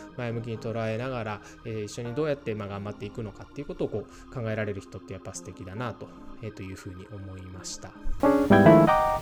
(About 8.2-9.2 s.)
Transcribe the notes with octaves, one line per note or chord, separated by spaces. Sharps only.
C#4 D4 G#4
G#2 G3 B3 E4 G5 G#6
D#3 F3 G#3 A3 D4 E4
D#5 F#5 G5 A#5 D6